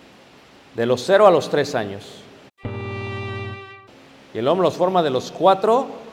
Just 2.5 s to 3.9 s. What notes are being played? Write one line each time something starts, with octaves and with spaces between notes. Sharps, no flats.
G2 A#2 G4